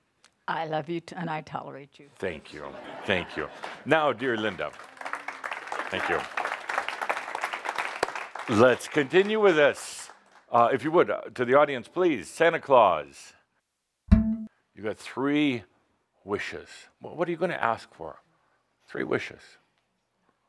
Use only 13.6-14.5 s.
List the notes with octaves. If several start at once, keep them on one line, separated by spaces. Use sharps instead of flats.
A3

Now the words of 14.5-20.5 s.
you got three wishes. What are you going to ask for? Three wishes.